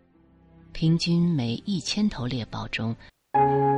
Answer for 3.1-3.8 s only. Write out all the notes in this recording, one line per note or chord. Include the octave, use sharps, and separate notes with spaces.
C#3 G#5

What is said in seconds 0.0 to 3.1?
平均每一千头猎豹中